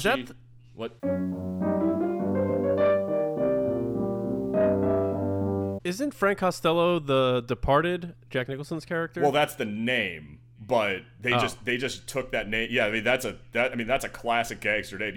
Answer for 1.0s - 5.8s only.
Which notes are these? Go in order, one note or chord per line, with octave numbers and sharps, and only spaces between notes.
F#2 C#4
F#2
G3 D#4
E4
G3
F4
G2 F#4
C5
G2 C5
C#5
G3 D5
D#3 D5
C2 D5
A#2
G3
C2
G2 D#5
G3 E5
G2
G3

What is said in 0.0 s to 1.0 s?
Is that th- what?